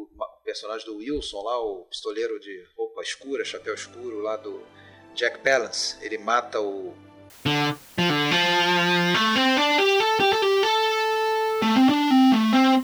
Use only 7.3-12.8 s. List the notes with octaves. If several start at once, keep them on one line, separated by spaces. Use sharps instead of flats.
D3
F3
D3
F3
A3
C4
D4
G4
A4
G4
A4
G4
A4
A3
C4
D4
C4
A3
C4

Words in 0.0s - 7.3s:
o, personagem do Wilson, lá, o pistoleiro de roupa escura, chapéu escuro, lá do Jack Palance, ele mata o,